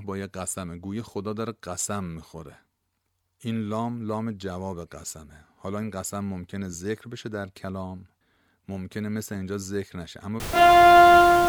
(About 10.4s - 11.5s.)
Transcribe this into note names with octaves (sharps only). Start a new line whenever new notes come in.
F4